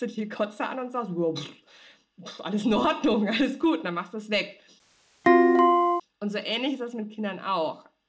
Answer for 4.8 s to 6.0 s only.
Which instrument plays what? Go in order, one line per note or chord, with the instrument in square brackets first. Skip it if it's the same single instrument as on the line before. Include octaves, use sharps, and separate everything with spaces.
[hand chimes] C4 F#4 A#6 [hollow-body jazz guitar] F4
[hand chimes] F5 C6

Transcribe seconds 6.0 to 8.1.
Und so ähnlich ist das mit Kindern auch.